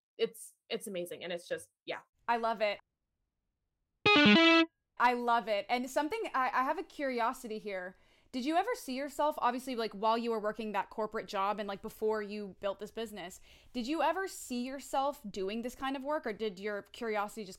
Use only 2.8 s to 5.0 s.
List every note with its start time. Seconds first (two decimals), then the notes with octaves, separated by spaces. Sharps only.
4.06 G#4
4.16 D4
4.26 G#3
4.35 E4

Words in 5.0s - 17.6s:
I love it. And something I, I have a curiosity here did you ever see yourself, obviously, like while you were working that corporate job and like before you built this business, did you ever see yourself doing this kind of work or did your curiosity just